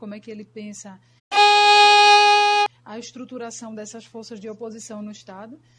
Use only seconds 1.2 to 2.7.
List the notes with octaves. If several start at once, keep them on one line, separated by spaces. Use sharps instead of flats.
G#4